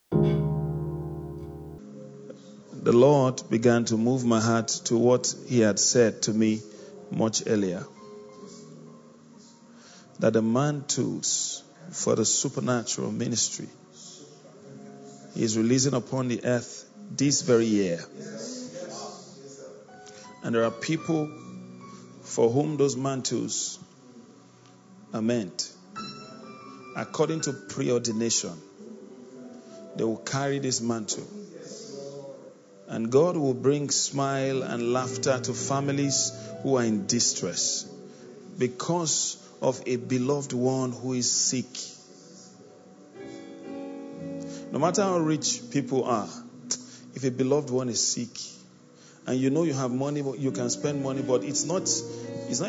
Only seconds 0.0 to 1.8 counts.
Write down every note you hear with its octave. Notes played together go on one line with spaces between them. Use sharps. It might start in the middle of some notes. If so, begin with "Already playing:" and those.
D#2 C#3 G#3 F4 G#4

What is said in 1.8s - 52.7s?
the Lord began to move my heart to what He had said to me much earlier. That the mantles for the supernatural ministry is releasing upon the earth this very year. And there are people for whom those mantles are meant. According to preordination, they will carry this mantle. And God will bring smile and laughter to families who are in distress because of a beloved one who is sick. No matter how rich people are, if a beloved one is sick, and you know you have money, you can spend money, but it's not it's not